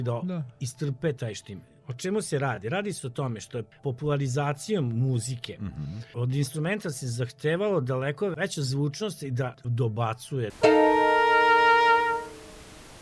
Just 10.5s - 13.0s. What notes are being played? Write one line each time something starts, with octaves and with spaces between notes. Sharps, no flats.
D#4 A4 A#4 F5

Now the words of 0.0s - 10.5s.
da, da. istrpe taj štim. O čemu se radi? Radi se o tome što je popularizacijom muzike mm -hmm. od instrumenta se zahtevalo daleko veća zvučnost i da dobacuje,